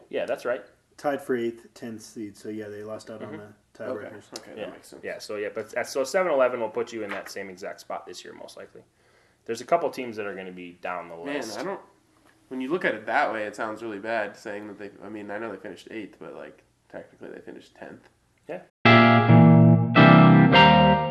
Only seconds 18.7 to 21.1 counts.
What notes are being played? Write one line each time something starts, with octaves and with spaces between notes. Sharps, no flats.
A#2 F4 G4 G#4 E5
A#2 E3
C3 E3 G3 A#3 D4 E5
D#2 G3 C5 F5 A#5